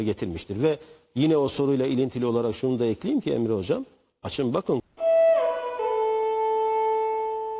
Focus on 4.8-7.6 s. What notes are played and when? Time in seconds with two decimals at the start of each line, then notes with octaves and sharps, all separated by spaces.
4.99 E5
5.40 B4
5.79 A4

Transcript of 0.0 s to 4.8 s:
getirmiştir. Ve yine o soruyla ilintili olarak şunu da ekleyeyim ki Emre Hocam. Açın bakın